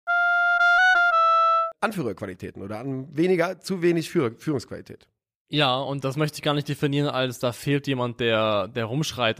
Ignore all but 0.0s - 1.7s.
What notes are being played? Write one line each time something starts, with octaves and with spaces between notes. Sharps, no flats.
F5
F5
F#5
F5
E5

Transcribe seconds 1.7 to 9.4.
Anführerqualitäten oder an weniger, zu wenig Führer, Führungsqualität. Ja, und das möchte ich gar nicht definieren als da fehlt jemand, der, der rumschreit